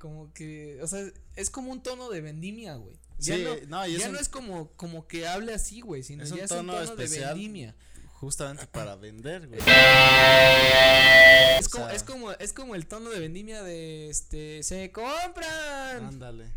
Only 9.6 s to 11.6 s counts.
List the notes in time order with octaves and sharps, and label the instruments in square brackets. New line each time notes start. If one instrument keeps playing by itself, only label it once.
[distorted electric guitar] C5 E5